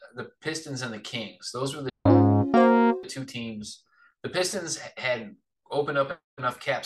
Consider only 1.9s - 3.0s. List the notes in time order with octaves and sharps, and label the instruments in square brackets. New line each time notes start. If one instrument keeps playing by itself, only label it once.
[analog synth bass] G#2 [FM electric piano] C#4 F4
[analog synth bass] A#3 [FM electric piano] F#4 C5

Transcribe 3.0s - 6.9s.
two teams. The Pistons had opened up enough cap